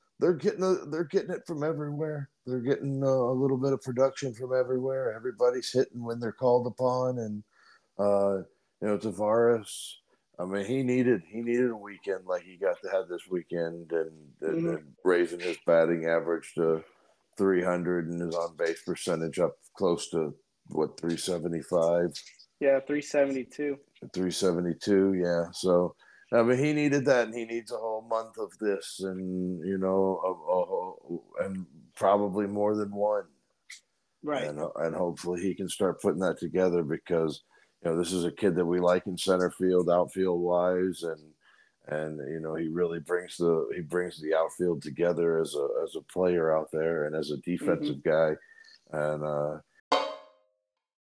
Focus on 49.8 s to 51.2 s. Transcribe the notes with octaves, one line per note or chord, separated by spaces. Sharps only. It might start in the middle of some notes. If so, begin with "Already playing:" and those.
C5 C#5 D#5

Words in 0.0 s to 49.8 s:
they're getting a, they're getting it from everywhere. They're getting a, a little bit of production from everywhere. Everybody's hitting when they're called upon, and uh, you know Taveras. I mean, he needed he needed a weekend like he got to have this weekend, and, and, mm-hmm. and raising his batting average to 300 and his on base percentage up close to what 375. Yeah, 372. 372. Yeah, so I mean, he needed that, and he needs a whole month of this, and you know, a, a, and probably more than one. Right. And, and hopefully he can start putting that together because you know this is a kid that we like in center field, outfield wise, and and you know he really brings the he brings the outfield together as a as a player out there and as a defensive mm-hmm. guy, and uh,